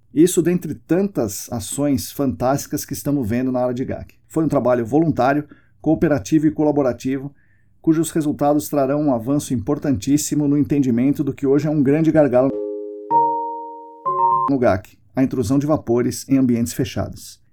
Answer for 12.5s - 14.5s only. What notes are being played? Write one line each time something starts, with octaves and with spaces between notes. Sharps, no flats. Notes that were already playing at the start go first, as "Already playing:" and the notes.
Already playing: D#4 G#4 C5
D#4 A#4 C#5 A#5
F#4 C#5 C6
A#5
C6